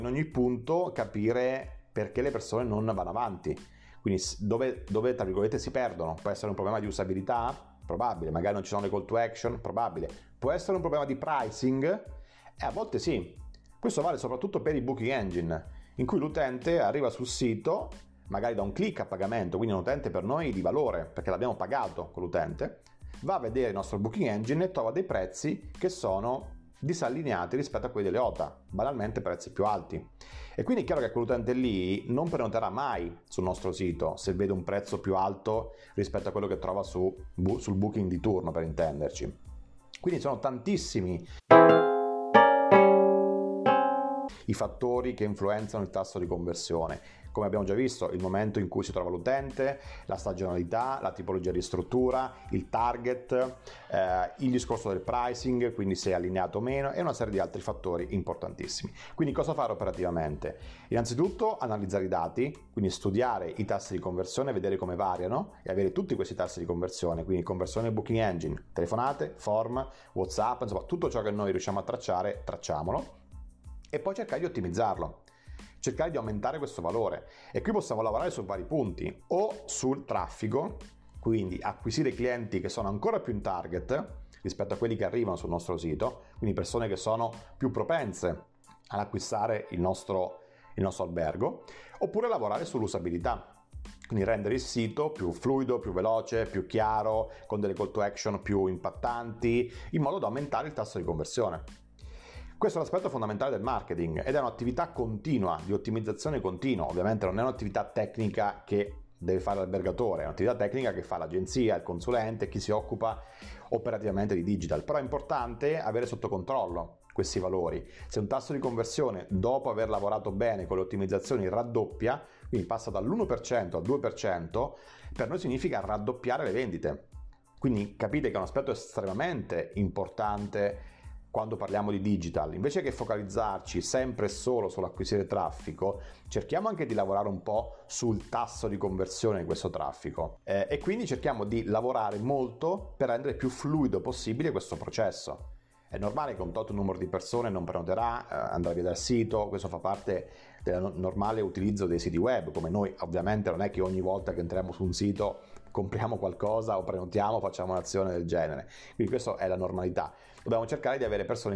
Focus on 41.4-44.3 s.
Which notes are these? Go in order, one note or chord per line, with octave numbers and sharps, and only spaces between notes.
E3 C4 E4 G#4
F5
C#4 A#4 D5
G3 C#4 C#5
C4 C#4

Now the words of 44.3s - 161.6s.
i fattori che influenzano il tasso di conversione come abbiamo già visto, il momento in cui si trova l'utente, la stagionalità, la tipologia di struttura, il target, eh, il discorso del pricing, quindi se è allineato o meno e una serie di altri fattori importantissimi. Quindi cosa fare operativamente? Innanzitutto analizzare i dati, quindi studiare i tassi di conversione, vedere come variano e avere tutti questi tassi di conversione, quindi conversione booking engine, telefonate, form, WhatsApp, insomma tutto ciò che noi riusciamo a tracciare, tracciamolo e poi cercare di ottimizzarlo cercare di aumentare questo valore. E qui possiamo lavorare su vari punti, o sul traffico, quindi acquisire clienti che sono ancora più in target rispetto a quelli che arrivano sul nostro sito, quindi persone che sono più propense ad acquistare il nostro, il nostro albergo, oppure lavorare sull'usabilità. Quindi rendere il sito più fluido, più veloce, più chiaro, con delle call to action più impattanti, in modo da aumentare il tasso di conversione. Questo è l'aspetto fondamentale del marketing ed è un'attività continua, di ottimizzazione continua, ovviamente non è un'attività tecnica che deve fare l'albergatore, è un'attività tecnica che fa l'agenzia, il consulente, chi si occupa operativamente di digital, però è importante avere sotto controllo questi valori. Se un tasso di conversione dopo aver lavorato bene con le ottimizzazioni raddoppia, quindi passa dall'1% al 2%, per noi significa raddoppiare le vendite. Quindi capite che è un aspetto estremamente importante quando parliamo di digital, invece che focalizzarci sempre e solo sull'acquisire traffico, cerchiamo anche di lavorare un po' sul tasso di conversione di questo traffico eh, e quindi cerchiamo di lavorare molto per rendere più fluido possibile questo processo. È normale che un tot numero di persone non prenoterà, eh, andrà via dal sito, questo fa parte del normale utilizzo dei siti web, come noi ovviamente non è che ogni volta che entriamo su un sito compriamo qualcosa o prenotiamo, facciamo un'azione del genere. Quindi questa è la normalità. Dobbiamo cercare di avere persone